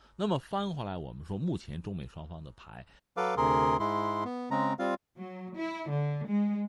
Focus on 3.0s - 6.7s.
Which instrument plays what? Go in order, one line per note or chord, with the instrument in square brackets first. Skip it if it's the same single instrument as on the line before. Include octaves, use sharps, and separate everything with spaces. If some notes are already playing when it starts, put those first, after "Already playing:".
[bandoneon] F#3 A4 B4 F5 D6
D2 C3 G#4 A#4 C6
G#2 G#3 E4 C6
B3
C#3 G#3 C4 A#5
G3 C4 F4 F5
[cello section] F#3
E4
D3
G#3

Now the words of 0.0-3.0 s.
那么翻回来，我们说目前中美双方的牌，